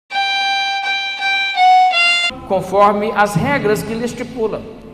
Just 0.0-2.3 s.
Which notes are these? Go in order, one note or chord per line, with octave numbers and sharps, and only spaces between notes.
G5
G5
G5
F#5
F5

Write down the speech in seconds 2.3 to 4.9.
conforme as regras que ele estipula.